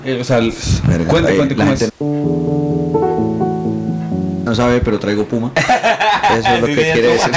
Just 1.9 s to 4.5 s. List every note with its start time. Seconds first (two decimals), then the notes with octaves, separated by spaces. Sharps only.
2.00 D3
2.24 E2
2.47 D3
2.70 E2
2.94 E3 A4
3.02 F#4
3.10 A4
3.18 A2
3.40 E3 F#4
3.65 A2
3.88 E3
4.12 F#2